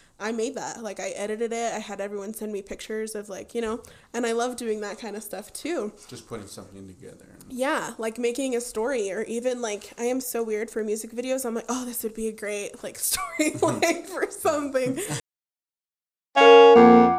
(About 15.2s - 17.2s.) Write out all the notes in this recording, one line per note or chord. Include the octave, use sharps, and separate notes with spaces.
C#4 A#4 F5
F2 A#3 F#5 D6